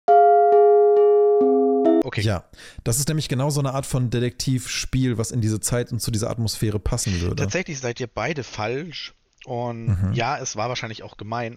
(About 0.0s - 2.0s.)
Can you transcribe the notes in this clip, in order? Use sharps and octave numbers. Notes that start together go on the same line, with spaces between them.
G#4 F5
G#4
G#4
C4
E4 E5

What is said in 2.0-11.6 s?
Okay. Ja, das ist nämlich genau so eine Art von Detektivspiel, was in diese Zeit und zu dieser Atmosphäre passen würde. Tatsächlich seid ihr beide falsch. Und ja, es war wahrscheinlich auch gemein.